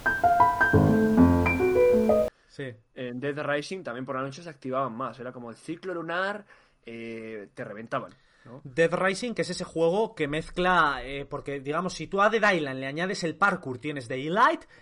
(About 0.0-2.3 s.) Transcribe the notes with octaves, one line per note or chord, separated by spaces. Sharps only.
G6
F5
B5
G6
G#1
A3
F2
D7
F#4
B4
A3
D#5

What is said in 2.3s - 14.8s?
Sí. En Dead Rising también por la noche se activaban más, era como el ciclo lunar, eh, te reventaban, ¿no? Dead Rising, que es ese juego que mezcla, eh, porque digamos, si tú a Dead Island le añades el parkour, tienes Daylight,